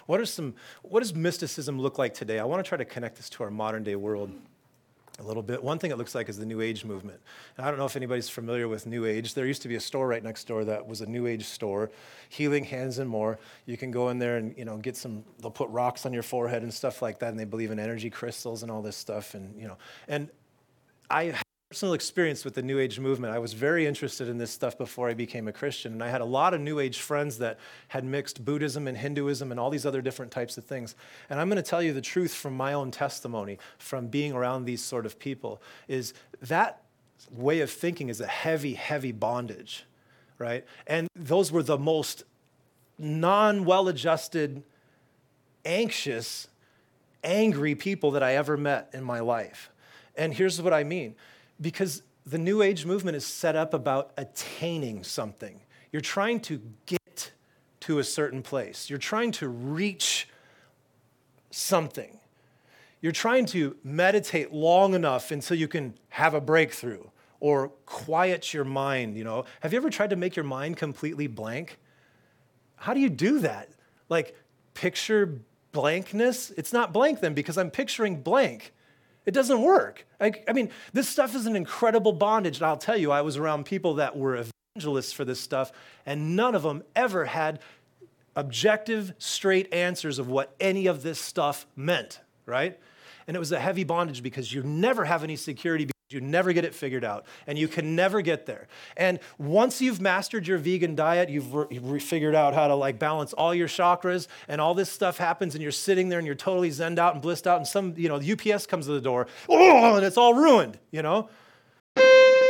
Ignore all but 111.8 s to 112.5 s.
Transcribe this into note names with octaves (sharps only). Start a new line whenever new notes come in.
C5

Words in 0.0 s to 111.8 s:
What are some? What does mysticism look like today? I want to try to connect this to our modern day world a little bit. One thing it looks like is the New Age movement. And I don't know if anybody's familiar with New Age. There used to be a store right next door that was a New Age store, Healing Hands and More. You can go in there and you know get some. They'll put rocks on your forehead and stuff like that, and they believe in energy crystals and all this stuff. And you know, and I personal experience with the New Age movement. I was very interested in this stuff before I became a Christian. And I had a lot of New Age friends that had mixed Buddhism and Hinduism and all these other different types of things. And I'm going to tell you the truth from my own testimony, from being around these sort of people, is that way of thinking is a heavy, heavy bondage, right? And those were the most non well adjusted, anxious, angry people that I ever met in my life. And here's what I mean because the New Age movement is set up about attaining something. You're trying to get to a certain place, you're trying to reach something. You're trying to meditate long enough until you can have a breakthrough or quiet your mind, you know. Have you ever tried to make your mind completely blank? How do you do that? Like picture blankness? It's not blank then because I'm picturing blank. It doesn't work. I, I, mean, this stuff is an incredible bondage. And I'll tell you, I was around people that were evangelists for this stuff, and none of them ever had objective, straight answers of what any of this stuff meant, right? And it was a heavy bondage because you never have any security you never get it figured out, and you can never get there. And once you've mastered your vegan diet, you've, re- you've figured out how to like balance all your chakras, and all this stuff happens, and you're sitting there and you're totally zenned out and blissed out, and some, you know, UPS comes to the door, oh, and it's all ruined, you know?